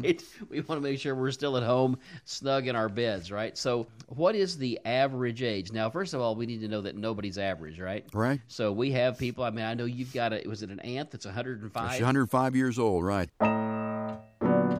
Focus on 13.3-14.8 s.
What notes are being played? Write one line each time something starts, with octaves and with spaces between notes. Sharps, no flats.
A2 D#5 A#5 E7
A#2 D3 F#3 B3